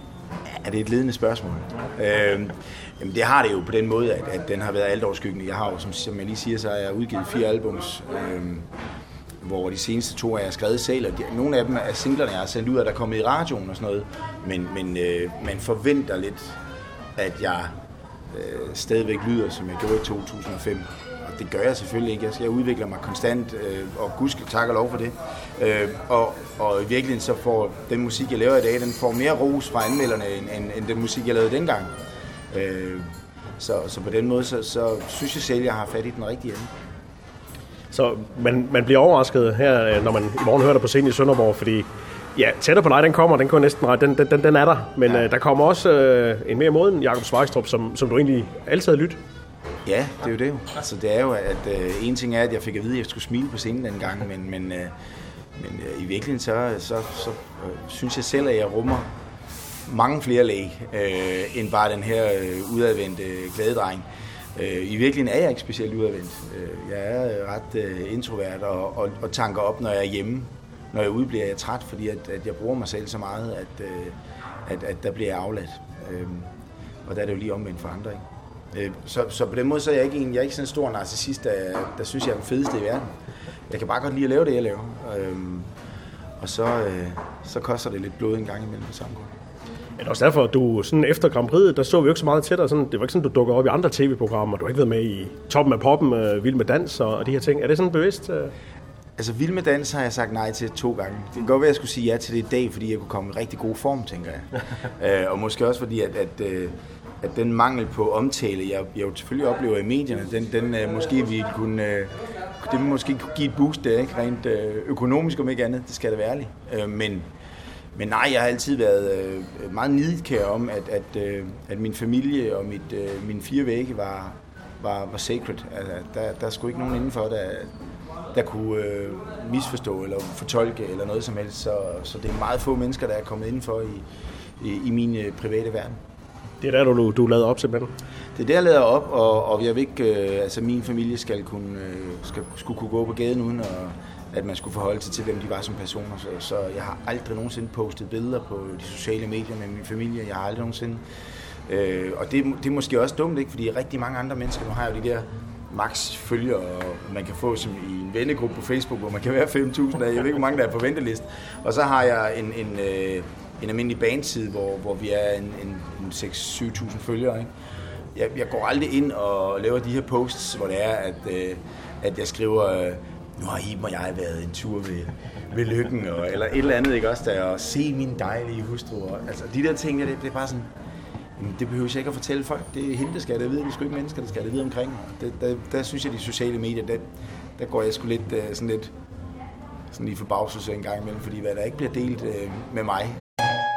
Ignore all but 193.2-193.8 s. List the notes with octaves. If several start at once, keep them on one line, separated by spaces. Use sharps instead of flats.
G#5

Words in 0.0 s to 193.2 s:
Er det et ledende spørgsmål? Øh, jamen det har det jo på den måde, at, at den har været altoverskyggende. Jeg har jo, som, som jeg lige siger, så har jeg udgivet fire albums, øh, hvor de seneste to er jeg skrevet selv, og de, nogle af dem er singlerne, jeg har sendt ud, og der er kommet i radioen og sådan noget. Men, men øh, man forventer lidt, at jeg øh, stadigvæk lyder, som jeg gjorde i 2005. Det gør jeg selvfølgelig ikke. Jeg, skal, jeg udvikler mig konstant, øh, og gud skal tak og lov for det. Øh, og, og i virkeligheden så får den musik, jeg laver i dag, den får mere ros fra anmelderne, end, end, end den musik, jeg lavede dengang. Øh, så, så på den måde, så, så synes jeg selv, at jeg har fat i den rigtige ende. Så man, man bliver overrasket her, øh, når man i morgen hører dig på scenen i Sønderborg, fordi ja, tættere på dig, den kommer, den kunne næsten ret, den, den, den, den er der. Men ja. øh, der kommer også øh, en mere moden Jakob Svejstrup, som, som du egentlig altid har lyttet. Ja, det er jo det jo. Altså det er jo, at øh, en ting er, at jeg fik at vide, at jeg skulle smile på scenen den gang, men, men, øh, men øh, i virkeligheden så, så, så øh, synes jeg selv, at jeg rummer mange flere lag, øh, end bare den her øh, udadvendte øh, glædedreng. Øh, I virkeligheden er jeg ikke specielt udadvendt. Øh, jeg er øh, ret øh, introvert og, og, og tanker op, når jeg er hjemme. Når jeg er ude, bliver jeg træt, fordi at, at jeg bruger mig selv så meget, at, øh, at, at der bliver jeg afladt. Øh, og der er det jo lige omvendt for andre, ikke? Øh, Så, så på den måde så er jeg ikke, en, jeg er ikke sådan en stor narcissist, der, der synes, jeg er den fedeste i verden. Jeg kan bare godt lide at lave det, jeg laver. Øhm, og så, øh, så koster det lidt blod en gang imellem på samme grund. Men også derfor, at du sådan efter Grand Prix, der så vi jo ikke så meget til dig. Sådan, det var ikke sådan, du dukker op i andre tv-programmer. Du har ikke været med i Toppen af Poppen, øh, Vild med Dans og, og de her ting. Er det sådan bevidst? Øh? Altså Vild med Dans har jeg sagt nej til to gange. Det kan godt være, at jeg skulle sige ja til det i dag, fordi jeg kunne komme i rigtig god form, tænker jeg. øh, og måske også fordi, at, at, øh, at den mangel på omtale, jeg, jeg jo selvfølgelig oplever i medierne, den, den øh, måske vi kunne, øh, det måske kunne give et boost der, ikke? rent øh, økonomisk om ikke andet, det skal det være ærligt. Øh, men, men nej, jeg har altid været øh, meget nidkær om, at, at, øh, at min familie og mit, øh, mine fire vægge var, var, var sacred. Altså, der, der skulle ikke nogen indenfor, der, der kunne øh, misforstå eller fortolke eller noget som helst. Så, så det er meget få mennesker, der er kommet indenfor i, i, i min øh, private verden. Det er der, du, du lader op simpelthen. Det er der, jeg lader op, og, og jeg vil ikke, øh, altså min familie skal kunne, øh, skal, skulle kunne gå på gaden uden at, at man skulle forholde sig til, hvem de var som personer. Så, så jeg har aldrig nogensinde postet billeder på de sociale medier med min familie. Jeg har aldrig nogensinde... Øh, og det, det er måske også dumt, ikke? fordi rigtig mange andre mennesker, nu har jo de der max følger, og man kan få som i en vennegruppe på Facebook, hvor man kan være 5.000 af. Jeg ved ikke, hvor mange der er på venteliste. Og så har jeg en, en, øh, en almindelig bandside, hvor, hvor vi er en, en, en 6-7.000 følgere. Ikke? Jeg, jeg går aldrig ind og laver de her posts, hvor det er, at, øh, at jeg skriver, øh, nu har Iben og jeg været en tur ved, ved lykken, og, eller et eller andet, ikke også, der, og se min dejlige hustru. Og, altså, de der ting, der, det, det er bare sådan, jamen, det behøver jeg ikke at fortælle folk. Det er hende, der skal det vide. Det er sgu ikke mennesker, der skal det vide omkring mig. Det, der, der, synes jeg, de sociale medier, der, der går jeg sgu lidt, øh, sådan lidt, sådan lige forbavselse en gang imellem, fordi hvad der ikke bliver delt øh, med mig,